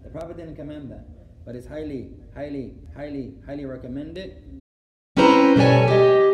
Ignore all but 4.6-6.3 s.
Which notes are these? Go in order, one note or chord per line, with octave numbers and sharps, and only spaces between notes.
C4 C#4 E4 B4 C5 A#5
B2 G3 A4 C#5 G#5
G4 D#5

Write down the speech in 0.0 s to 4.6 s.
The Prophet didn't command that. But it's highly, highly, highly, highly recommended.